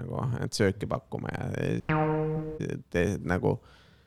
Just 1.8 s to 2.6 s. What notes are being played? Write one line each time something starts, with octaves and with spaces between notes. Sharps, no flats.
D#3